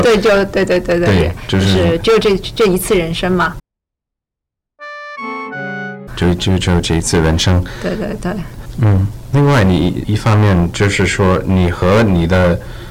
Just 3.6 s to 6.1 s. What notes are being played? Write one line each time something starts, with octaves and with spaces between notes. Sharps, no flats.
D5
A#3 C4 A4 C#6
C#3 G3 G#4 F#5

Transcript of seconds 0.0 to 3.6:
对，就对对对对，就是只有这这一次人生嘛。